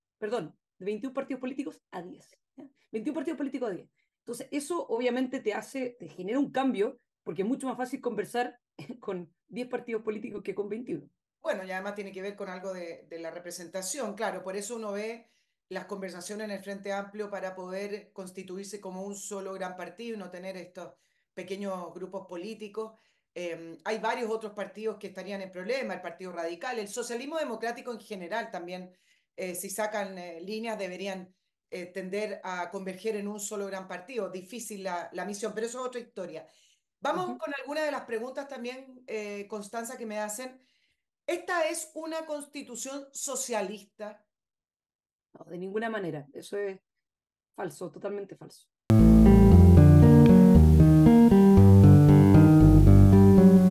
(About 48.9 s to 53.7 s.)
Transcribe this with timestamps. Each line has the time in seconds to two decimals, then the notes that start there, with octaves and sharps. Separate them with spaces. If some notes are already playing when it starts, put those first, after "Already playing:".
Already playing: A2
48.99 A1
49.26 G3
49.52 F2
49.77 D3
50.02 A#3
50.29 F#3
50.55 D#2
50.80 D#3
51.06 A#3
51.31 G3
51.57 G2
51.83 D3
52.09 G2
52.34 D#3
52.60 G1
52.87 G2
53.13 G3
53.38 F#3